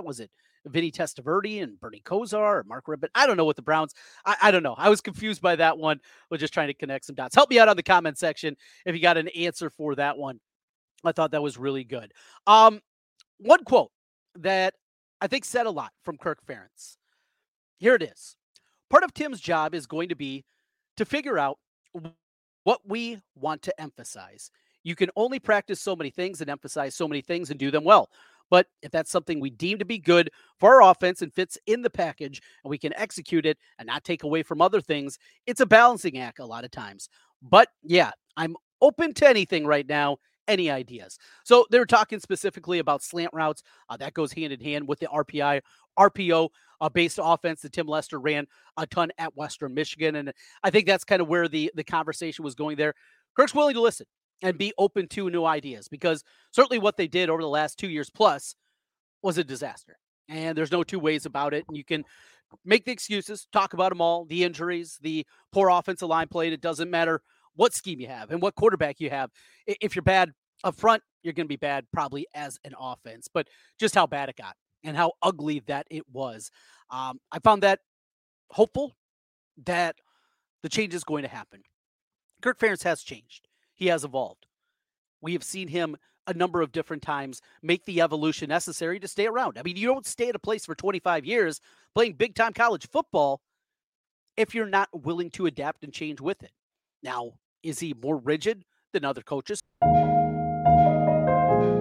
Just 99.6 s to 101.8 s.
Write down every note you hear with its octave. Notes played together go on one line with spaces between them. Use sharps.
D#2 D#3 G#3 F5
F5
D#2 D#3 G#3 F5
D#5
D#5
C5
A#2 F3 G#3 G#4